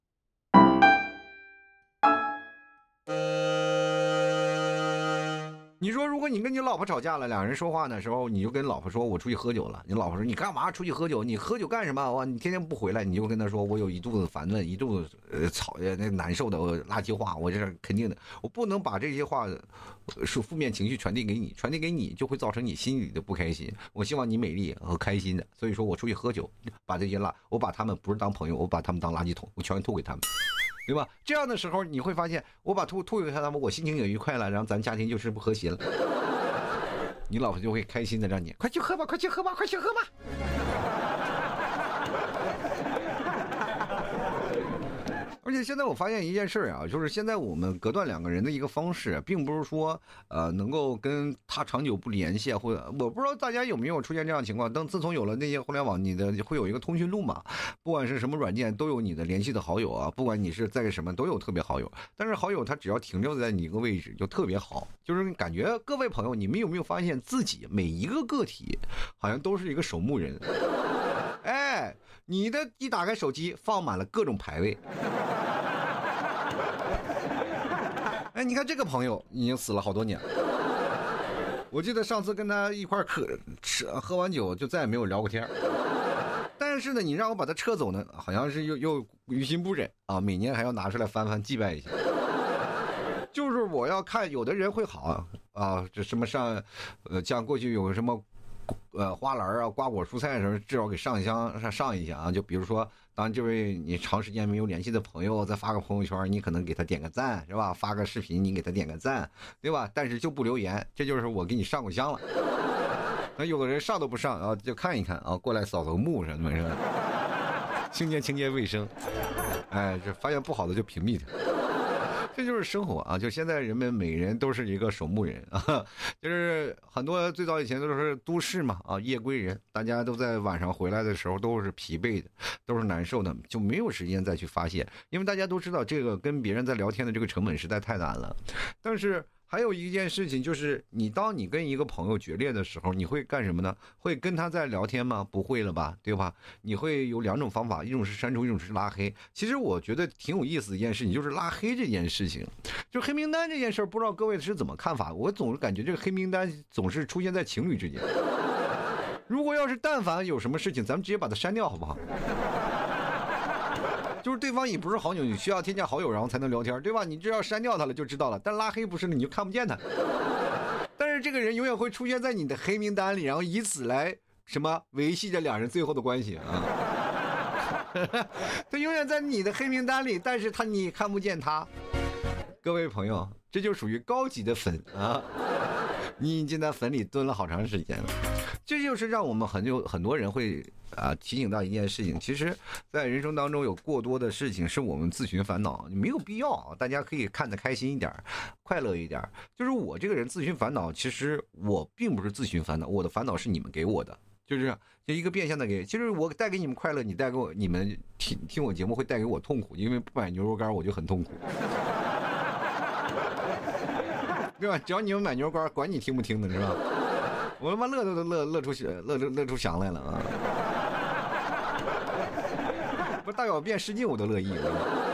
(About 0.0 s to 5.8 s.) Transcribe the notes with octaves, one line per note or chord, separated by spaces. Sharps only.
C2 B5
G5
G#5 E6
D#3 C5